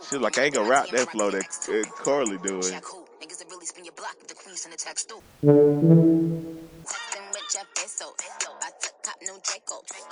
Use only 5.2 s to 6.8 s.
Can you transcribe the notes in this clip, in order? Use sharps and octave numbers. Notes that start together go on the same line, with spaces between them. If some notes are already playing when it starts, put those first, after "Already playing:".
D3
E3